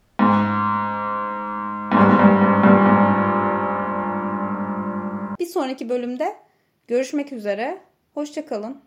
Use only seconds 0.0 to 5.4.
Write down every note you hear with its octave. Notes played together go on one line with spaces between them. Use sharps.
G#2
G#2
G2
G#2
G2
G#2
G2 A#2
G#2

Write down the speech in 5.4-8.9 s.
Bir sonraki bölümde görüşmek üzere. Hoşçakalın.